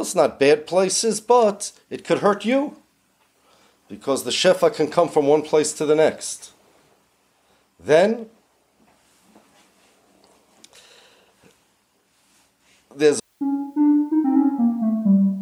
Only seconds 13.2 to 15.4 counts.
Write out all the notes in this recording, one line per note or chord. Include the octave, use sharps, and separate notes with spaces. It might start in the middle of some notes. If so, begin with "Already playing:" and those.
C#4
D4
D#4
C4
C#4
A#3
A3
G3